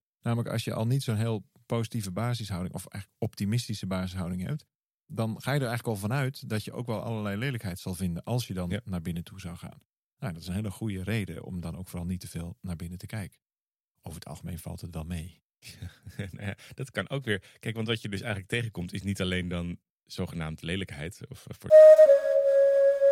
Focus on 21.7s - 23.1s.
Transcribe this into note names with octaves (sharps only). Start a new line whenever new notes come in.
D#5
D#5
C#5
C#5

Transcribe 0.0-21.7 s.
Namelijk als je al niet zo'n heel positieve basishouding of eigenlijk optimistische basishouding hebt, dan ga je er eigenlijk al vanuit dat je ook wel allerlei lelijkheid zal vinden als je dan Ja. naar binnen toe zou gaan. Nou, dat is een hele goede reden om dan ook vooral niet te veel naar binnen te kijken. Over het algemeen valt het wel mee. Nou ja, dat kan ook weer. Kijk, want wat je dus eigenlijk tegenkomt is niet alleen dan zogenaamd lelijkheid, of voor